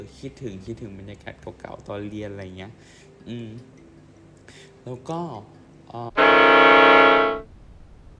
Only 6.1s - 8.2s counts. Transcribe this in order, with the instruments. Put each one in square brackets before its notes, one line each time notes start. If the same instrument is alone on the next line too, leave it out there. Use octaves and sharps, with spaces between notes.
[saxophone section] D#3 F3 G#3 A3 C#4